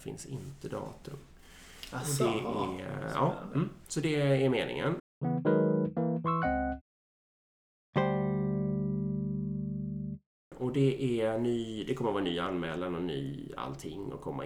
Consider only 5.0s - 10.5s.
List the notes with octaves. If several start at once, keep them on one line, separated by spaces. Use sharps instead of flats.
C#3 E3 B3
D#3 F#3 G#3 D#4 A#4 B4
E3 A#3
E3 C6 C#6 E6
C#2 C4 D#5 F#5 F#6
D2 G3 C5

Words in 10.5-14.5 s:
Och det, är ny, det kommer att vara ny anmälan och ny allting och komma